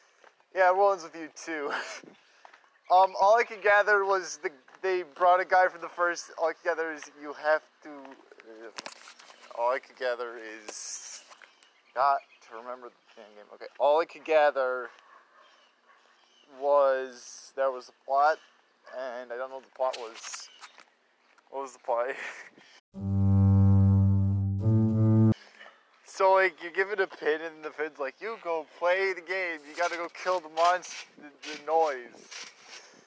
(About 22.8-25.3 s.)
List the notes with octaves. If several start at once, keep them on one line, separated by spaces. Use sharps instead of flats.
G2
A2
A2